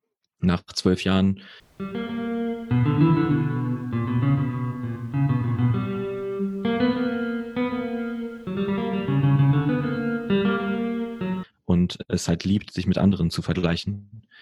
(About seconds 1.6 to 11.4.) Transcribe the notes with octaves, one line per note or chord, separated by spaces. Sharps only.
G3
A#3
A#3
B2
D3
E3
D3
B2
A#2
B2
C#3
B2
A#2
C#3
B2
A#2
B2
G3
A#3
B3
A#3
B3
A#3
F#3
G3
G3
A#3
G3
C#3
C#3
C#3
D3
B3
A#3
G3
A#3
A#3
F#3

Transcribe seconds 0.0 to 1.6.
nach zwölf Jahren